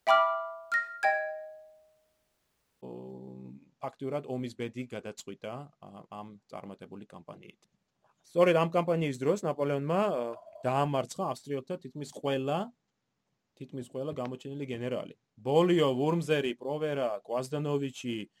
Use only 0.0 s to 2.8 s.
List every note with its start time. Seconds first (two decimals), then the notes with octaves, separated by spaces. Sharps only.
0.07 E5 G5 B5 D6 F6
0.72 F6 A#6
1.03 D#5 G5 G#6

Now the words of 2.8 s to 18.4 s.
ფაქტურად ომის ბედი გადაწყვიტა ამ წარმატებული კამპანიით. სწორედ ამ კამპანიის დროს ნაპოლეონმა დაამარცხა ავსტრიელთა თითქმის ყველა თითქმის ყველა გამოჩენილი გენერალი. ბოლიო, ვურმზერი, პროვერა, კვაზდანოვიჩი,